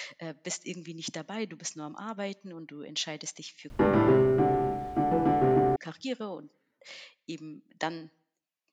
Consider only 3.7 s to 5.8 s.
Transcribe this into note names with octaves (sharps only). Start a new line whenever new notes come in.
G2
A2
C3
D3
D3
E3
D3
C3
D3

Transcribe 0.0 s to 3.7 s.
äh, bist irgendwie nicht dabei, du bist nur am Arbeiten und du entscheidest dich für